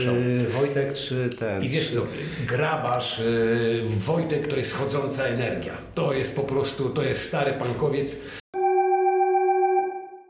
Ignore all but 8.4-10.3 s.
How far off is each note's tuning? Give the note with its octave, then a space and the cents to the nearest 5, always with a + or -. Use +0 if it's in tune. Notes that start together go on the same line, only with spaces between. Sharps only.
F#4 +0 G5 +0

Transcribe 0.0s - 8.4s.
Czy Wojtek, czy ten? I wiesz czy... co, grabarz, e, Wojtek to jest chodząca energia. To jest po prostu, to jest stary pankowiec,